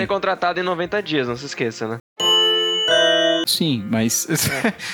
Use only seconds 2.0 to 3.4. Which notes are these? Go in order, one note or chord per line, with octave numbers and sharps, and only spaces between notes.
F3 A4 F#7
E3 F4 D#5 E5 F#6 G6